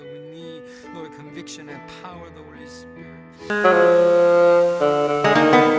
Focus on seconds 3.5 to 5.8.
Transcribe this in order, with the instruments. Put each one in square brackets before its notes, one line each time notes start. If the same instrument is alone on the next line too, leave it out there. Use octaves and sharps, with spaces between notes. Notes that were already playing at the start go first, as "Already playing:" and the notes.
Already playing: [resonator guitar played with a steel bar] G#3
[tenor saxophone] F#3
F3
D3
D3
[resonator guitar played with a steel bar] G#3
[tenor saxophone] D#3 [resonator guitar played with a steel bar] A#3
[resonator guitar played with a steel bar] B3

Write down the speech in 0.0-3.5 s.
we need, Lord, conviction and power of the Holy Spirit.